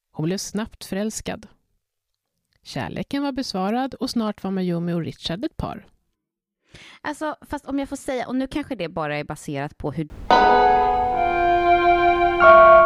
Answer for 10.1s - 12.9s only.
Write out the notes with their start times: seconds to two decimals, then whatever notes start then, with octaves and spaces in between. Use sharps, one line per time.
10.30 B3 G#4 A4 B5
11.14 F4 G5
12.40 E5 C#6 F6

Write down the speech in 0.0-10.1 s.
Hon blev snabbt förälskad. Kärleken var besvarad och snart var Mayumi och Richard ett par. Alltså, fast om jag får säga, och nu kanske det bara är baserat på hur